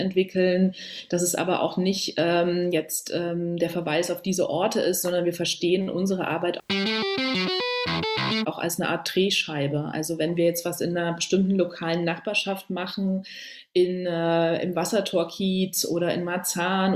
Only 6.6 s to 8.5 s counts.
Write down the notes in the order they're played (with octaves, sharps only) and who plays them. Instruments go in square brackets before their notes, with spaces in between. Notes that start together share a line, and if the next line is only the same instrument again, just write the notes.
[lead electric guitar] G3
A3
G4
C4
F#3
F#4
B4
E2
A4
C2
A3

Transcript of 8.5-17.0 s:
auch als eine Art Drehscheibe. Also wenn wir jetzt was in einer bestimmten lokalen Nachbarschaft machen, in, äh, im Wassertorkiez oder in Marzahn